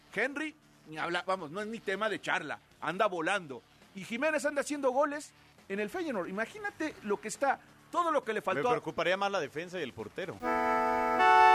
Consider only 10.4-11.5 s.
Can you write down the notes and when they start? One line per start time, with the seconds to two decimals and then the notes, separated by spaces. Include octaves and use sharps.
10.42 B3 E4 A4
11.18 F#4 A4 F#5 A5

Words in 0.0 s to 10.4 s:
Henry, ni habla, vamos, no es ni tema de charla. Anda volando. Y Jiménez anda haciendo goles en el Feyenoord. Imagínate lo que está, todo lo que le Me faltó. a- preocuparía más la defensa y el portero.